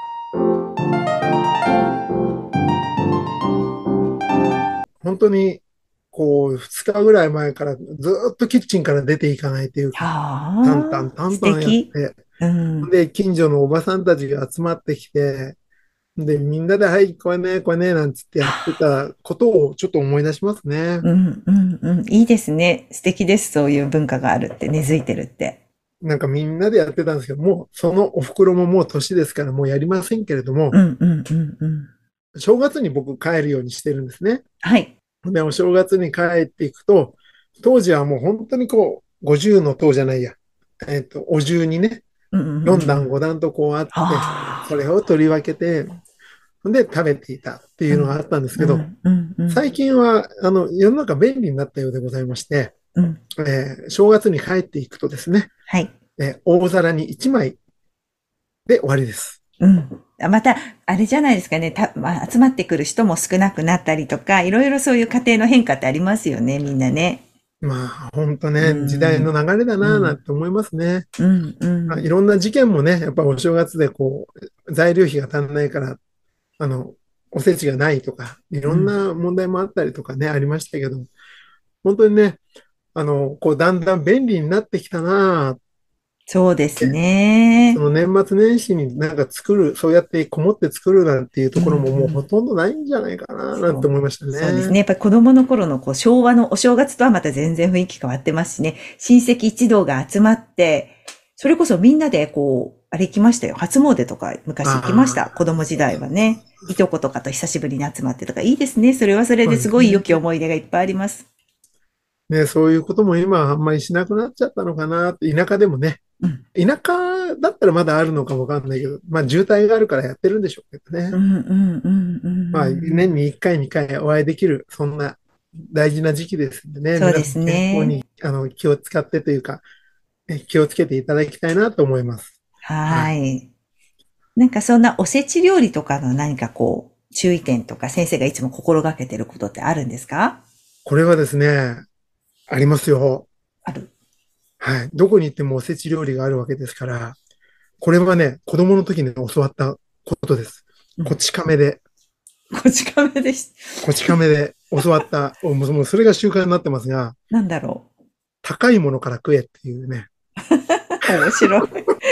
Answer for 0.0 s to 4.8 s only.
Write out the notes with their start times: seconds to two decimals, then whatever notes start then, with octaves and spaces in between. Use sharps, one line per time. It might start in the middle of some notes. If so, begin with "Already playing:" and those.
Already playing: A#5
0.33 F3 A3 C4 G4
0.77 D3 F3 A3 A5
0.93 F5
1.07 D#5
1.22 D3 F3 A3 G5
1.33 A#5
1.44 A#5
1.55 A5
1.62 F5
1.66 C2 C3 F3 A3 C4 G5
2.09 C2 C3 F3 A3 C4
2.53 G2 D3 F3 A3 G5
2.68 A#5
2.83 A#5
2.97 G2 D3 F3 A3 A5
3.12 C6
3.27 A#5
3.41 C2 C3 G3 D4 C6
3.85 C2 C3 G3 D4
4.21 G5
4.29 F2 C3 G3 D4 A5
4.44 A5
4.51 G5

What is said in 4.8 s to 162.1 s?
本当に、こう、2日ぐらい前からずっとキッチンから出ていかないというか、はタンタンタンタンやって、うん。で、近所のおばさんたちが集まってきて、で、みんなで、はい、これね、これね、なんつってやってたことをちょっと思い出しますね。うん、うん、うん。いいですね。素敵です。そういう文化があるって、根付いてるって。なんかみんなでやってたんですけど、もう、そのお袋ももう年ですから、もうやりませんけれどもう、ん、うん、うん、うん。正月に僕帰るようにしてるんですね。はい。で、お正月に帰っていくと、当時はもう本当にこう、50の塔じゃないや、えっと、お重にね、うんうんうん4段5段とこうあって、はあそれを取り分けて、で、食べていたっていうのがあったんですけど、うんうんうん最近は、あの、世の中便利になったようでございまして、うんえー正月に帰っていくとですね、はい。えー大皿に1枚 で終わりです。うん。あまた、あれじゃないですかね。た、まあ、集まってくる人も少なくなったりとか、いろいろそういう家庭の変化ってありますよね、みんなね。まあ、本当うね、ん時代の流れだなぁなんて思いますね。うん、うん。まあいろんな事件もね、やっぱお正月でこう、材料費が足んないから、あの、おせちがないとか、いろんな問題もあったりとかね、ありましたけど、本当にね、あの、こう、だんだん便利になってきたなぁそうですねそ。の年末年始になんか作る、そうやってこもって作るなんていうところももうほとんどないんじゃないかな、なんて思いましたね。そうですね。やっぱり子供の頃のこう昭和のお正月とはまた全然雰囲気変わってますしね。親戚一同が集まって、それこそみんなでこう、あれ行きましたよ。初詣とか昔行きました。子供時代はね。いとことかと久しぶりに集まってとか、いいですね。それはそれですごい良き思い出がいっぱいあります。ね、そういうことも今あんまりしなくなっちゃったのかなって、田舎でもね、うん田舎だったらまだあるのかもわかんないけど、まあ渋滞があるからやってるんでしょうけどね。うんうんうんうん。まあ年に1回2回お会いできる、そんな 大事な時期ですんでね。そうですね健康にあの気を使ってというか、え気をつけていただきたいなと思います。はい。なんかそんなおせち料理とかの何かこう、注意点とか先生がいつも心がけてることってあるんですか？これはですね、ありますよ。ある。はい。どこに行ってもおせち料理があるわけですから、これはね、子供の時に教わったことです。うんこち亀で、こち亀です。こち亀で教わった、おもうそれが習慣になってますが、なんだろ高いものから食えっていうね。う。面白い。